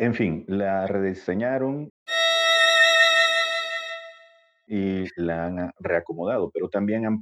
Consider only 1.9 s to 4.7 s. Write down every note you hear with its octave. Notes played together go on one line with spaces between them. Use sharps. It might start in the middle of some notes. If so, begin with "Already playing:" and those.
E5 A#6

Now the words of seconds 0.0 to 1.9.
en fin, la rediseñaron